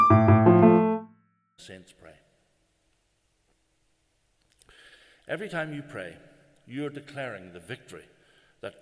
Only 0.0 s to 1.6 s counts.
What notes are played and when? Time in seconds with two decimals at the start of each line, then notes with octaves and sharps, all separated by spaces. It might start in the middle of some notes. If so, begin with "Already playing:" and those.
Already playing: D6
0.10 A2
0.28 A2
0.46 F3
0.62 A3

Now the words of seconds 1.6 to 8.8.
saints pray. Every time you pray, you're declaring the victory that